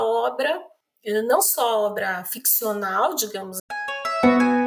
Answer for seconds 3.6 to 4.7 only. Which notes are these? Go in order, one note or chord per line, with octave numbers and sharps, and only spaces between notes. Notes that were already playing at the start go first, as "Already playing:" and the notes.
G#5
C#5
E5
B3 F#4
G#5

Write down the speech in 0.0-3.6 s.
obra não só obra ficcional, digamos